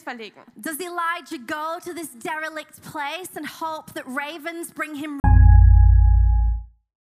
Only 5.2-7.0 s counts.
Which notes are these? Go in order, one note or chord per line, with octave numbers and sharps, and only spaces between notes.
A1 F2 G#5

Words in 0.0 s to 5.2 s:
verlegen? Does Elijah go to this derelict place and hope that ravens bring him